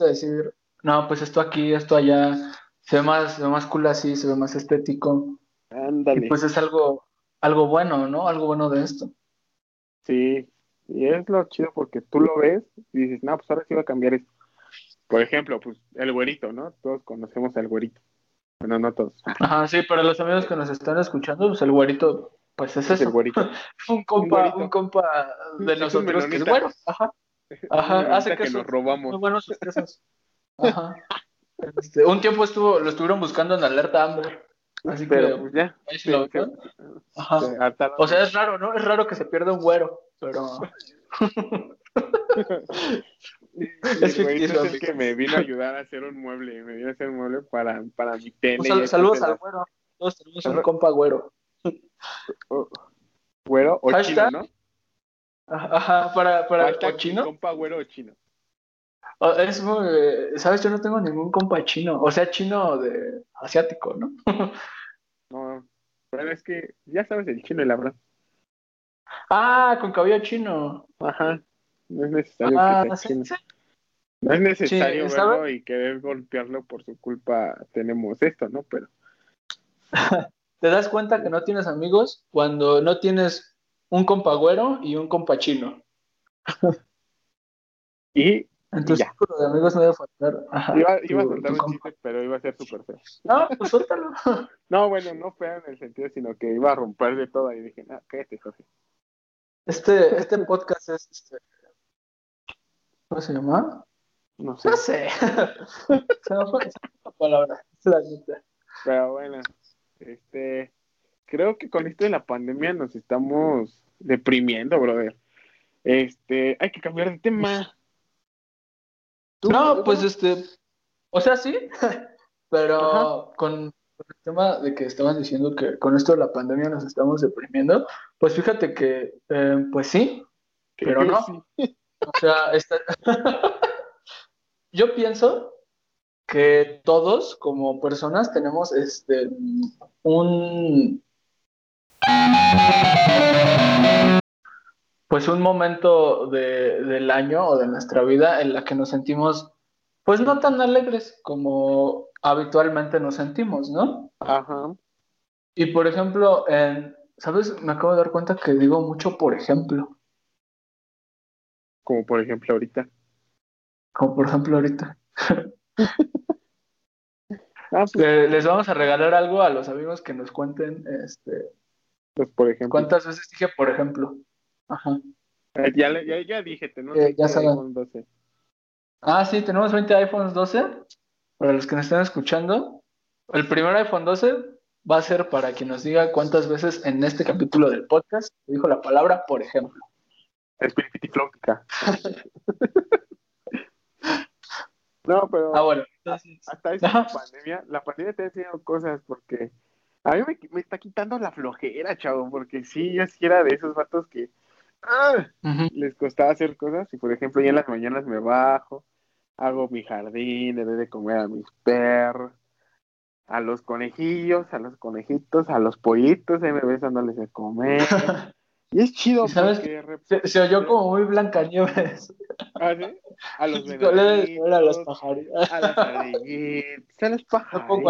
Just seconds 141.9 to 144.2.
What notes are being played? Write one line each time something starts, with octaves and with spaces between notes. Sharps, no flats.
G5
B3 G#5
F#2 G#5
F#3 G#5
G5
D#3 F#5
F5
D4 E5
C#5
D5
C#3 D5
D#5
B3 E5
F#3 E5